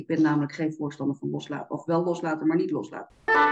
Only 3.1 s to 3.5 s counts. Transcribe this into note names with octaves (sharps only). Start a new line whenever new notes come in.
A4
D4 B4